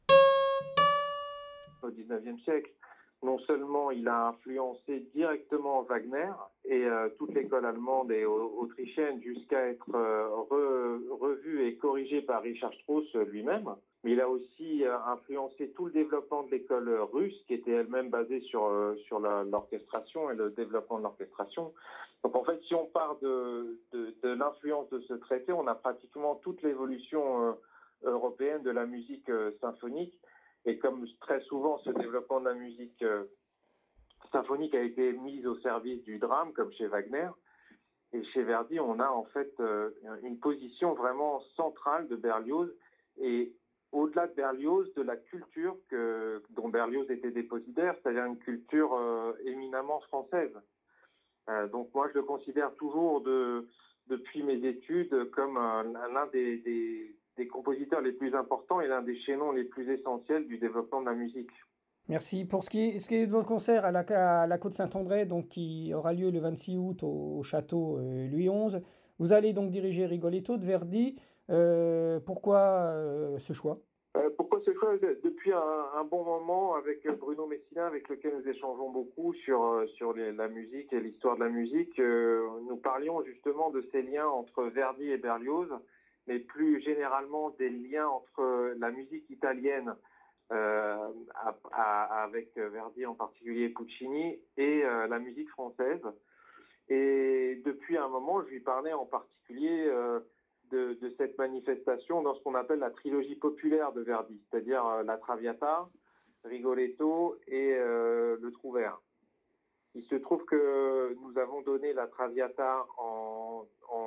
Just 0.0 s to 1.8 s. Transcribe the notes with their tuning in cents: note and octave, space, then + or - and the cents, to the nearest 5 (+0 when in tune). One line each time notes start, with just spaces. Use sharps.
C#5 -30
D5 -35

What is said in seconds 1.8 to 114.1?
au XIXe siècle non seulement il a influencé directement Wagner et euh, toute l'école allemande et autrichienne jusqu'à être euh, revu et corrigé par Richard Strauss lui-même, mais il a aussi euh, influencé tout le développement de l'école russe qui était elle-même basée sur, sur l'orchestration et le développement de l'orchestration. Donc en fait, si on part de, de l'influence de ce traité, on a pratiquement toute l'évolution européenne de la musique symphonique et comme très souvent, ce développement de la musique euh, symphonique a été mis au service du drame, comme chez Wagner, et chez Verdi, on a en fait euh, une position vraiment centrale de Berlioz et au-delà de Berlioz, de la culture que, dont Berlioz était dépositaire, c'est-à-dire une culture euh, éminemment française. donc moi, je le considère toujours de, depuis mes études comme l'un des, des compositeurs les plus importants et l'un des chaînons les plus essentiels du développement de la musique. Merci. Pour ce qui est, ce qui est de votre concert à la, à la Côte Saint-André, donc qui aura lieu le 26 août au, château euh, Louis XI, vous allez donc diriger Rigoletto de Verdi. Euh, pourquoi euh, ce choix? Pourquoi ce choix? Depuis un, bon moment avec Bruno Messina, avec lequel nous échangeons beaucoup sur, sur la musique et l'histoire de la musique, nous parlions justement de ces liens entre Verdi et Berlioz mais plus généralement des liens entre la musique italienne euh, avec Verdi en particulier Puccini et euh, la musique française. Et depuis un moment, je lui parlais en particulier euh, de, cette manifestation dans ce qu'on appelle la trilogie populaire de Verdi, c'est-à-dire la Traviata, Rigoletto et le Trouvert. Il se trouve que nous avons donné la Traviata en